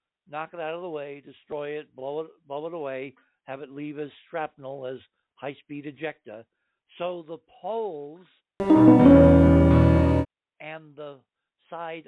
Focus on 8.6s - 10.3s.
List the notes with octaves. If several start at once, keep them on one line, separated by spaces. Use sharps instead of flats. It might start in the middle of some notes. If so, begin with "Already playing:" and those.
Already playing: G3
D#4
B2
B3
E2
C#4
B3
G3
B2
D#4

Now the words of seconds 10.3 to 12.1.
and the side